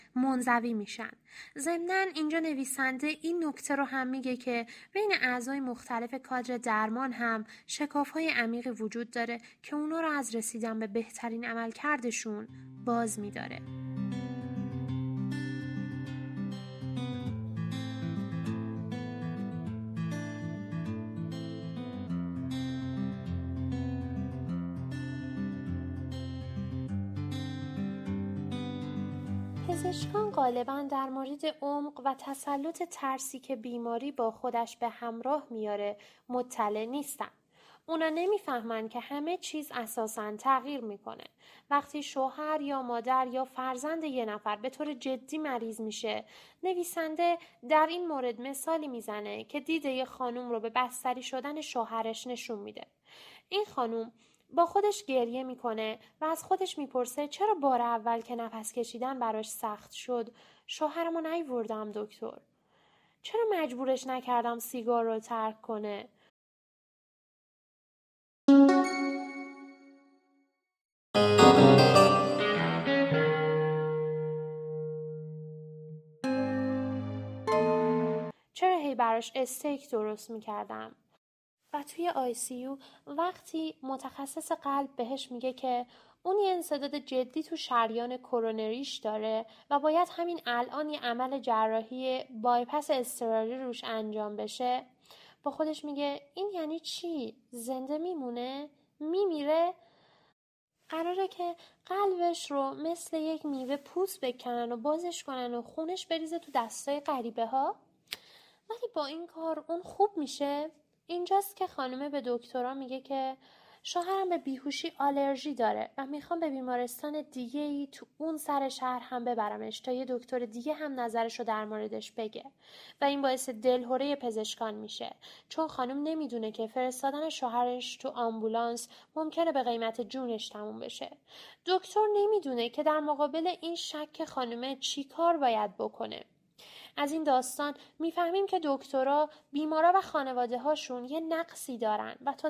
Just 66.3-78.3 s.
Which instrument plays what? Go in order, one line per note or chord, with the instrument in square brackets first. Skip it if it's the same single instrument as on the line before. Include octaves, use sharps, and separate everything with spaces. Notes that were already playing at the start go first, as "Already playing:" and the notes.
[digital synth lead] C#4
F#4
C#7
[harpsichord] G#2 G#3
F2 D3 B3 F#4 G#4 A#5
C2 G2 C#3
D#3 C5
G2 D5 A5
[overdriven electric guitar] G#3
E2
C#4
[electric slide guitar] D#3 A#4
[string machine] G#2 D5 [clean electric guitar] C4 [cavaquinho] G#5
[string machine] E3 A#3 B3 [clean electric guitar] A4 [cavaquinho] D#5 C6